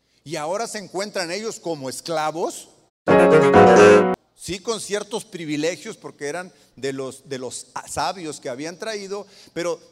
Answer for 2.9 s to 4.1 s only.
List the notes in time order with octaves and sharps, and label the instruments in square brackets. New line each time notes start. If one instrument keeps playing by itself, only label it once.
[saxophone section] D#3 [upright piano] F#3 C#4 G#4 D#5
[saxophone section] F3
D#3
C#3
[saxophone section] G#2 [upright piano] F#3 B3 F#4 B4 F5
[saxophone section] A#2
G#2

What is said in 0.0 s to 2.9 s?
Y ahora se encuentran ellos como esclavos,